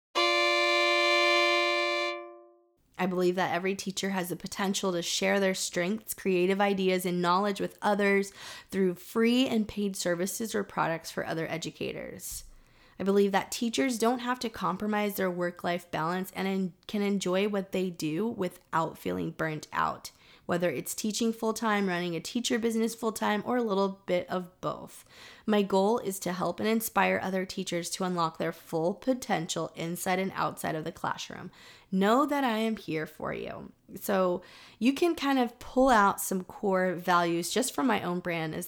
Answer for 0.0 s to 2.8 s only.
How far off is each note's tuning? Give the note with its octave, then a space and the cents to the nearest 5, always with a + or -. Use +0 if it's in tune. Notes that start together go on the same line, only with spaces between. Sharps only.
F4 -5 D5 +0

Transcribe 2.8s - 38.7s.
I believe that every teacher has the potential to share their strengths, creative ideas, and knowledge with others through free and paid services or products for other educators. I believe that teachers don't have to compromise their work life balance and can enjoy what they do without feeling burnt out whether it's teaching full time, running a teacher business full time, or a little bit of both. My goal is to help and inspire other teachers to unlock their full potential inside and outside of the classroom. Know that I am here for you. So, you can kind of pull out some core values just from my own brand is